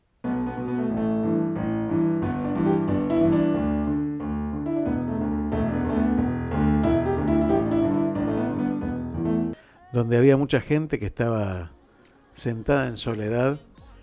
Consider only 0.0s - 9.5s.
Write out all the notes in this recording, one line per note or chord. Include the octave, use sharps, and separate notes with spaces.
B1 B3
B3
B2
B3
A3
A1
A3
G2 E3
A1
G2 E3
G1 B3
D4
G2 E3
G4
G1 D4
E4
G2 E3
D4
D2
D3
D2
D3
E4
D4
E1 B3
A3
D2 D3
E1 A3
D4
B3
D2 D3 A3
B3
E1
D2 D3
E1 E4
G4
D2 D3
E4
E4
A1 G4
D4
E4
G2 D3
E4
A1 D4
A3
B3
G2 D3
B3
E1 B3
E2 E3
A3